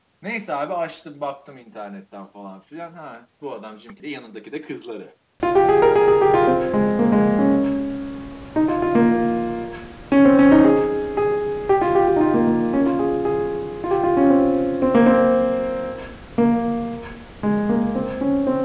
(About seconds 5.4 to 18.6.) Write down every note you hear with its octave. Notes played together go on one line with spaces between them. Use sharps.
F4
G4
G#4
A#4
G#4
G#4
G4
F4
C4
G#3
A#3
G#3
C#4
D#4
F4
F4
A#3
C#4
C4
C#4
D#4
G#4
G#4
G4
F4
G4
G4
D#4
F4
A#3
A#3
C#4
F4
G#4
G#4
F4
G4
F4
C#4
C4
C4
A#3
C4
A#3
G#3
A#3
C4
C#4
C4